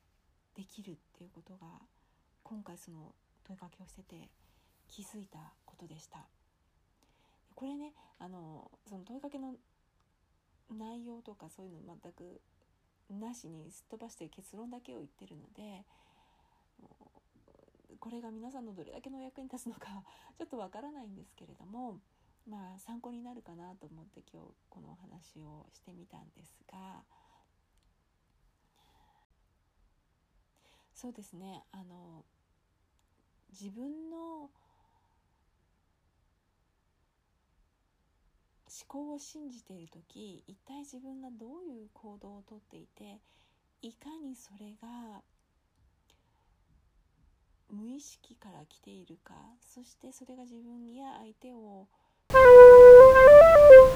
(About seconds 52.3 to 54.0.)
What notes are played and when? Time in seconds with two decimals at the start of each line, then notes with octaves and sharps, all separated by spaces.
52.34 C5
52.45 B4
53.00 C5
53.14 C5
53.27 D5
53.41 E5
53.55 D5
53.70 C5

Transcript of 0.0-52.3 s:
できるっていうことが今回その問いかけをしてて気づいたことでした。これねあのその問いかけの内容とかそういうの全くなしにすっ飛ばして結論だけを言ってるのでこれが皆さんのどれだけのお役に立つのかちょっとわからないんですけれどもまあ参考になるかなと思って今日このお話をしてみたんですがそうですね。あの自分の思考を信じている時一体自分がどういう行動をとっていていかにそれが無意識から来ているかそしてそれが自分や相手を